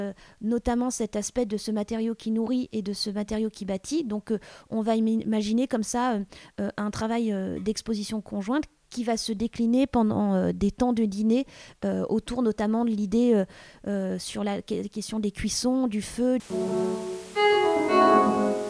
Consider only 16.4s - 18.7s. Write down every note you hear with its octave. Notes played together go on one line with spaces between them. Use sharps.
F#3 A3
F#3 A3
G#4
F#4
E4
D#4
A3 C#4 F#4
E4 G#4
G#3 C4
G#3